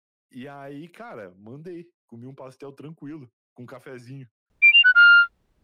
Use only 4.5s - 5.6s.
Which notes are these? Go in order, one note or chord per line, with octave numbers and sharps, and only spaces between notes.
D7
F7
F#6
F6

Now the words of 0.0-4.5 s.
E aí, cara, mandei. Comi um pastel tranquilo, com um cafezinho.